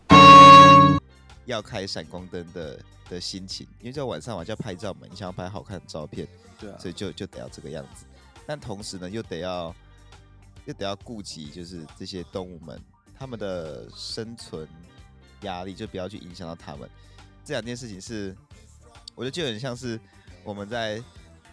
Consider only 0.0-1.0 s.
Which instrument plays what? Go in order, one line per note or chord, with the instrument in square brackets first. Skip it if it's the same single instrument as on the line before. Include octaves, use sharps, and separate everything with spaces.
[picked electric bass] F#2 D3 [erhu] C#5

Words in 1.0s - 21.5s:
要开闪光灯的。的心情，因为在晚上嘛，就要拍照嘛，你想要拍好看的照片，对啊，所以就就得要这个样子。但同时呢，又得要又得要顾及，就是这些动物们他们的生存压力，就不要去影响到他们。这两件事情是我觉得就很像是我们在